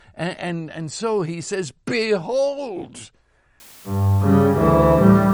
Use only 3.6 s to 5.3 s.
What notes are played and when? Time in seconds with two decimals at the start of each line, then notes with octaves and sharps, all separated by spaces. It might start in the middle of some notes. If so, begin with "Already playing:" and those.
3.85 G2
4.22 C#3 G3
4.58 D2 E3
4.99 A2 G3